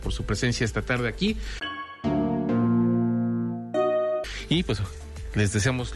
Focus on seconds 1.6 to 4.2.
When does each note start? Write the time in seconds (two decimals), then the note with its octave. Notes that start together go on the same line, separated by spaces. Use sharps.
1.61 C#6 G#6 F#7
2.04 D2 F#3 A#3
2.49 A#2 F3
3.74 F#4 D#5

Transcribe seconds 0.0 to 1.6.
por su presencia esta tarde aquí